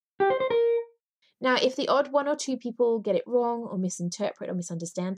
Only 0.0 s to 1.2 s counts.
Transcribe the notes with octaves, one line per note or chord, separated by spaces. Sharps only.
G4
C5
C5
A#4